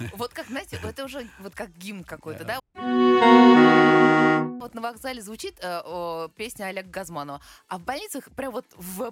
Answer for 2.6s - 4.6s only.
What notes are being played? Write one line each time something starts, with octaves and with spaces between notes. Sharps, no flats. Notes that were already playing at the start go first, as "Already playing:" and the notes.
B3 F#4
A#3
D#3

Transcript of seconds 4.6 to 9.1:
Вот на вокзале звучит э, о, песня Олега Газманова, а в больницах прям вот в